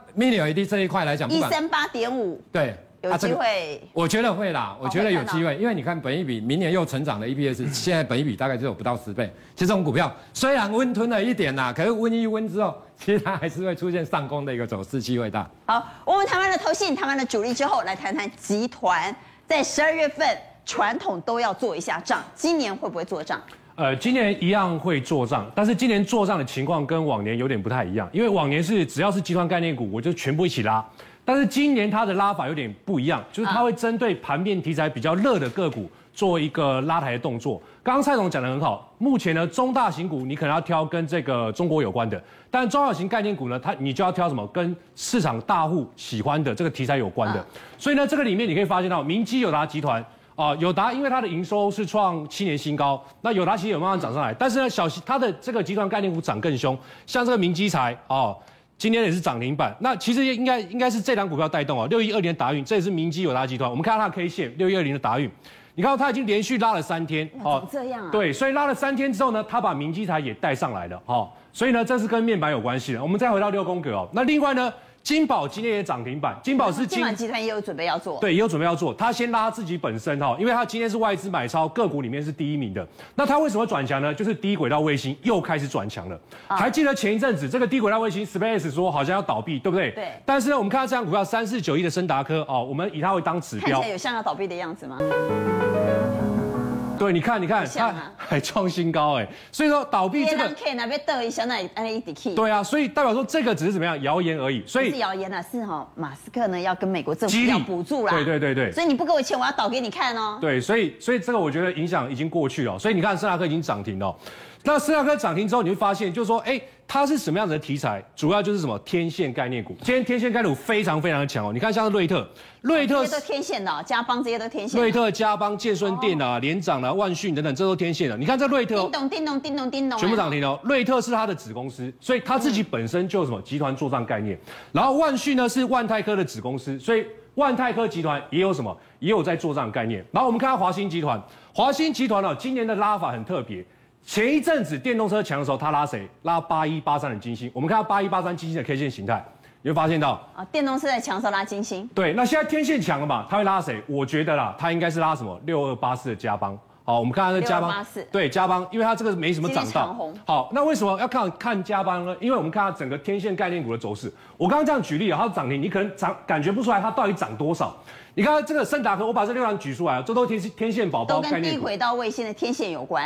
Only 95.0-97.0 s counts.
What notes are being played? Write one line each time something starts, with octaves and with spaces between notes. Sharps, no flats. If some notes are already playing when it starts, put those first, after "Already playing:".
Already playing: D#3 C#5
D#3 B4
G#2 A4
F#3 A4
G#2 B4
D#5
G#2
C#5
B2
C#2
C#2
B2
B2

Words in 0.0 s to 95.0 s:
Mini LED 这一块来讲，一三八点五，对。有机会、我觉得会啦，我觉得有机会，因为你看本一比明年又成长的 EPS， 现在本一比大概只有不到十倍。其实这种股票虽然温吞了一点啦，可是温一温之后，其实它还是会出现上攻的一个走势，机会大。好，我们谈完了投信，谈完了主力之后，来谈谈集团在十二月份传统都要做一下账，今年会不会做账？呃，今年一样会做账，但是今年做账的情况跟往年有点不太一样，因为往年是只要是集团概念股，我就全部一起拉。但是今年它的拉法有点不一样，就是它会针对盘面题材比较热的个股做一个拉抬的动作。刚刚蔡总讲的很好，目前呢中大型股你可能要挑跟这个中国有关的，但中小型概念股呢，它你就要挑什么跟市场大户喜欢的这个题材有关的。所以呢，这个里面你可以发现到，明基友达集团啊，友达因为它的营收是创七年新高，那友达其实有慢慢涨上来，但是呢小它的这个集团概念股涨更凶，像这个明基材啊。今天也是涨停板。那其实应该应该是这档股票带动哦，六一二零的达运，这也是明基友达集团。我们看到它的 K 线，六一二零的达运，你看到它已经连续拉了三天，哦，这样啊？对，所以拉了三天之后呢，它把明基台也带上来了，哦，所以呢，这是跟面板有关系的。我们再回到六宫格哦，那另外呢？金宝今天也涨停板，金宝是金宝集团也有准备要做，对，也有准备要做。他先拉自己本身哈，因为他今天是外资买超个股里面是第一名的。那他为什么转强呢？就是低轨道卫星又开始转强了。啊、还记得前一阵子这个低轨道卫星 Space 说好像要倒闭，对不对？对。但是呢，我们看到这张股票三四九一的森达科哦，我们以它为当指标，看起来有像要倒闭的样子吗？